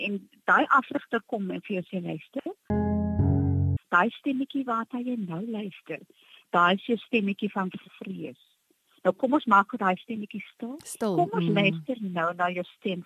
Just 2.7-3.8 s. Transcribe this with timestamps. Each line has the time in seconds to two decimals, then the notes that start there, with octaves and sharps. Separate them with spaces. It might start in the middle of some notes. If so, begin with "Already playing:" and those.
Already playing: F2 C3 G#3
3.19 F#2 C#3